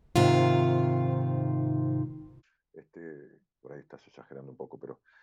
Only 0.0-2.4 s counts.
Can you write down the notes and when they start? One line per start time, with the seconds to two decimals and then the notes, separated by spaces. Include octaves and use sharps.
0.16 G#2 C3 D#3 F4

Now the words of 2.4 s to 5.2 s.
este, por ahí estás exagerando un poco, pero